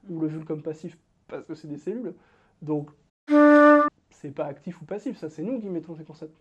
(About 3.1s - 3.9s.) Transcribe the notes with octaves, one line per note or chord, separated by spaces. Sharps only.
D4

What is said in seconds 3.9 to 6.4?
c'est pas actif ou passif, ça c'est nous qui mettons ces concepts.